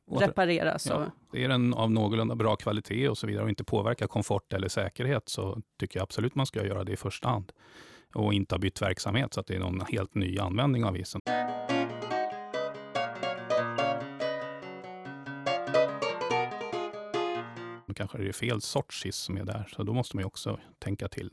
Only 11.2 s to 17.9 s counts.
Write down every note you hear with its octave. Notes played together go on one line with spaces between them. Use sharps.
A#2 B3 D#4
G#3
A#2 C#4 F4
G#3
G#4
G#3 D#4 F#4
G#3
C#3 B4 D#5
G#3
A#2 C#5 F5
F#3
C#5 F5
A#2
B4 D#5
A#2
C#3 C#5 F5
C#3
C#3 B4 D#5
C#3
F#3
F#3
C#3
C#3
F3 C#5 F5
C#3
B4 D#5
G#3
A#4 C#5
F3
B4
B2 F#4 A#4
G#3
A#4
G#3 F4 G#4
G#3
F3 F4 G#4
A#2
F3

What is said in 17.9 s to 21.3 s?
Då kanske det är fel sorts hiss som är där. Så då måste man också tänka till.